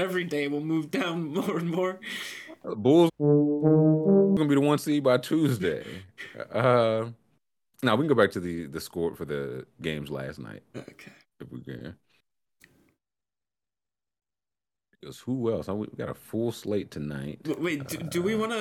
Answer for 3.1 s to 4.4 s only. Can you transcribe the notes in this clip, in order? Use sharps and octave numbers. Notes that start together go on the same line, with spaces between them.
D3
D#3
G3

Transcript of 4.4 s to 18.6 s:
gonna be the one seed by Tuesday. Uh, now we can go back to the the score for the games last night. Okay, if we can. Because who else? We got a full slate tonight. Wait, do, do we want to